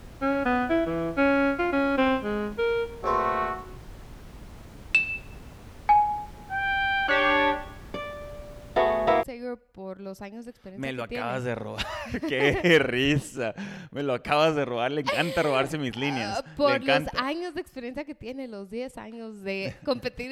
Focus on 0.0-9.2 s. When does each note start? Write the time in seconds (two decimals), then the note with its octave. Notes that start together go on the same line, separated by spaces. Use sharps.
0.22 C#4
0.46 B3
0.70 E4
0.86 E3
1.17 C#4
1.59 F4
1.72 C#4
1.98 C4
2.24 G#3
2.58 A#4
3.04 A#1 A3 C4 F#4 B4
4.95 E7
5.89 G#5
6.51 G5
7.08 D4 G4 C#5
7.94 D5
8.76 A3 B3 F#4 G#4
9.07 A#3 B3 E4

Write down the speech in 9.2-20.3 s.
Sager, por los años de experiencia Me que lo tiene- acabas de robar. Qué risa. Me lo acabas de robar. Le encanta robarse mis líneas. Ah, por Le los años de experiencia que tiene, los 10 años de competir